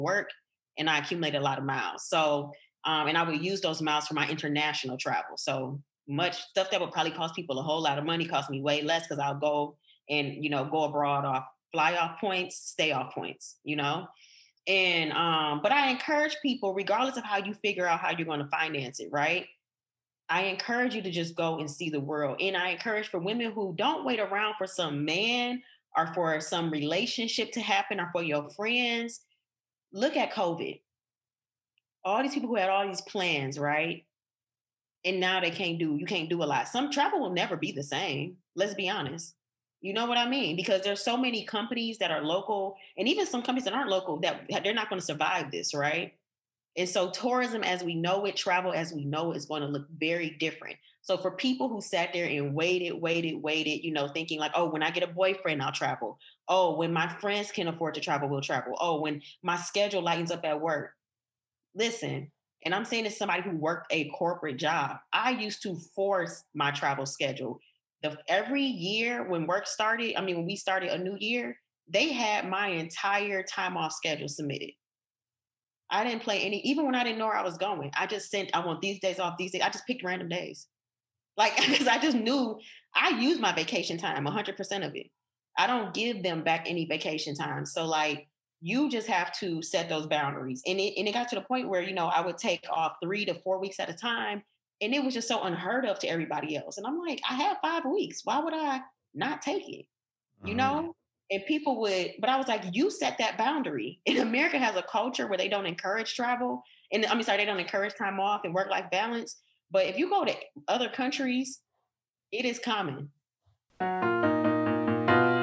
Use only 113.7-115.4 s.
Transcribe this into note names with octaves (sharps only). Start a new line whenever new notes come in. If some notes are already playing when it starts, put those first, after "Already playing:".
F#3 F#4
A#2 F4
A#2 D#4
A#2 D#4
A#2
A#2
B2 F4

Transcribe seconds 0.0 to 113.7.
work and I accumulated a lot of miles. So, um, and I would use those miles for my international travel. So much stuff that would probably cost people a whole lot of money cost me way less because I'll go and, you know, go abroad off fly off points, stay off points, you know? And, um, but I encourage people, regardless of how you figure out how you're going to finance it, right? I encourage you to just go and see the world. And I encourage for women who don't wait around for some man or for some relationship to happen or for your friends, look at COVID. All these people who had all these plans, right? And now they can't do, you can't do a lot. Some travel will never be the same. Let's be honest. You know what I mean? Because there's so many companies that are local and even some companies that aren't local that they're not going to survive this, right? And so tourism as we know it, travel as we know it is going to look very different. So for people who sat there and waited, waited, waited, you know, thinking like, oh, when I get a boyfriend, I'll travel. Oh, when my friends can afford to travel, we'll travel. Oh, when my schedule lightens up at work. Listen, and I'm saying as somebody who worked a corporate job, I used to force my travel schedule. The, every year when work started, I mean, when we started a new year, they had my entire time off schedule submitted. I didn't play any, even when I didn't know where I was going. I just sent, I want these days off, these days. I just picked random days. Like, because I just knew I use my vacation time, 100% of it. I don't give them back any vacation time. So, like, you just have to set those boundaries. And it, and it got to the point where, you know, I would take off three to four weeks at a time. And it was just so unheard of to everybody else. And I'm like, I have five weeks. Why would I not take it? You mm. know? And people would but i was like you set that boundary. And america has a culture where they don't encourage travel and i mean sorry they don't encourage time off and work life balance. But if you go to other countries it is common.